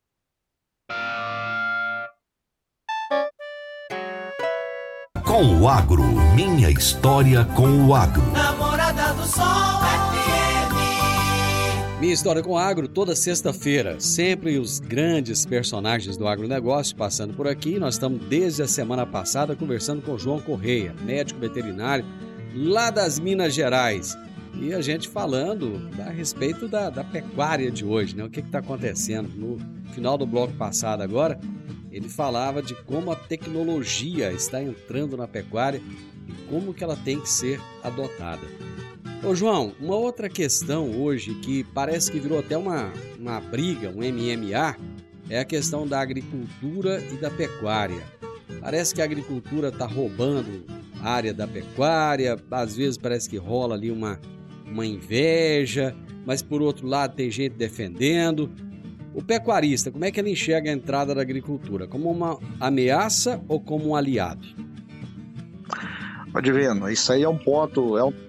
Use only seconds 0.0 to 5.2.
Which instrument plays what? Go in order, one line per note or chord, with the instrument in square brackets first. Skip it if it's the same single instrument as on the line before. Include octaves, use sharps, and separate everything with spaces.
[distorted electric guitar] D5 F5
[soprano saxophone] A5
[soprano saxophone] C#4 [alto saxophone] D5
[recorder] D5
[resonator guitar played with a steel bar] F#3 G#3 F#4 [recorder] C#5
[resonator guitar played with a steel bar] B4 E5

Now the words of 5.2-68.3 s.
com o agro. Minha história com o agro. Namorada do Sol FM. Minha história com o agro toda sexta-feira. Sempre os grandes personagens do agronegócio passando por aqui. Nós estamos desde a semana passada conversando com o João Correia, médico veterinário lá das Minas Gerais. E a gente falando a respeito da, da pecuária de hoje, né? O que está acontecendo? No final do bloco passado agora, ele falava de como a tecnologia está entrando na pecuária e como que ela tem que ser adotada. Ô João, uma outra questão hoje que parece que virou até uma, uma briga, um MMA, é a questão da agricultura e da pecuária. Parece que a agricultura está roubando a área da pecuária, às vezes parece que rola ali uma, uma inveja, mas por outro lado tem gente defendendo. O pecuarista, como é que ele enxerga a entrada da agricultura? Como uma ameaça ou como um aliado? Adivino, isso aí é um ponto, é um